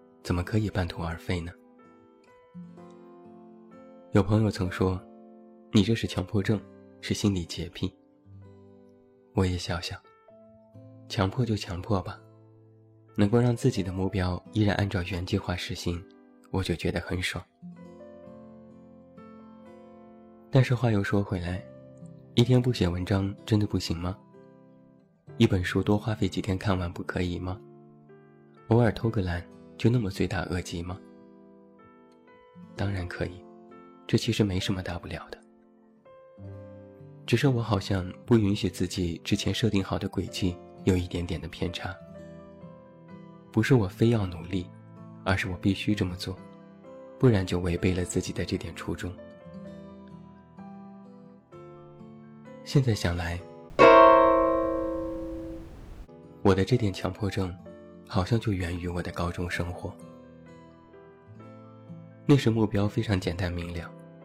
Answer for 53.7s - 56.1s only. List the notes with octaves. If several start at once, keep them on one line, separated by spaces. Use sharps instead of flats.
E4 A#4 C5 C#5